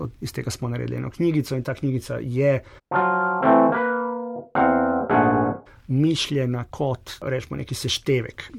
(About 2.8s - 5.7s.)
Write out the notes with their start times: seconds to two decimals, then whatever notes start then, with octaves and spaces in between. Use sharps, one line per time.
2.91 F3 F#3 F4
3.42 E3 A3 C4
3.72 A#3 B4
4.55 E2 C4 F5 F#5
5.10 A#1 G#2 A3 G#4 E5 F#5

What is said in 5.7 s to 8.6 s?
mišljena kot, rečemo, neki seštevek